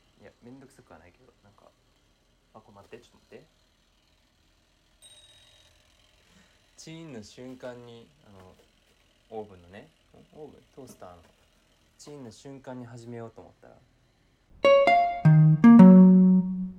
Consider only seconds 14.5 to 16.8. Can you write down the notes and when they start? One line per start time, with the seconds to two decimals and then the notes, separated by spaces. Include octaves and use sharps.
14.65 C#5
14.87 F5
15.25 D#3
15.64 A#3
15.79 F#3